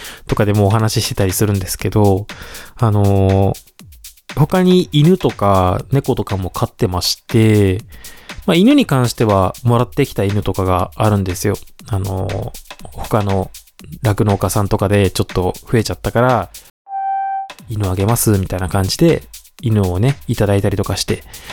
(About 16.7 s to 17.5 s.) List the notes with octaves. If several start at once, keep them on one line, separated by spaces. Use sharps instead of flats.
G5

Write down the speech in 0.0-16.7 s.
とかでもお話ししてたりするんですけど、あのー、他に犬とか猫とかも飼ってまして、まあ、犬に関してはもらってきた犬とかがあるんですよ。あの、他の酪農家さんとかでちょっと増えちゃったから